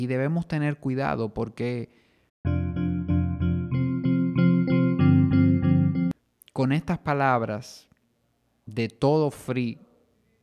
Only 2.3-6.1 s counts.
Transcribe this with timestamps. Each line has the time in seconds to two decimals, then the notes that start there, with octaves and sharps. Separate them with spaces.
2.45 F2 C3 F3 D4
2.76 F2 C3 F3 D4
3.08 F2 C3 F3 D4
3.40 F2 C3 F3 D4
3.71 C3 F3 C4
4.04 C3 F3 C4
4.36 C3 F3 C4
4.67 C3 F3 C4
4.99 G2 D3 F3 C4
5.31 G2 D3 F3 C4
5.62 G2 D3 F3 C4
5.95 F3 C4